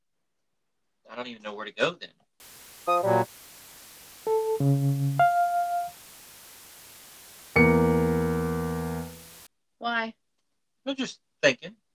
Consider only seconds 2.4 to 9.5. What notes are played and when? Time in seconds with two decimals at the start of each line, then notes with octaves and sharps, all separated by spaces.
2.88 F3 D#6
3.03 A#2 F#3 G3
4.27 A4
4.60 C#3
5.19 F5
7.56 E2 A#3 C#7